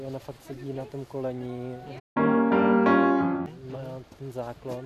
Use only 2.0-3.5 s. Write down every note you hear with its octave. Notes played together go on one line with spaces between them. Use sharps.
D#3 G3 A#3 C#4
G2 G3 A#3
G3 C#4 F4
F2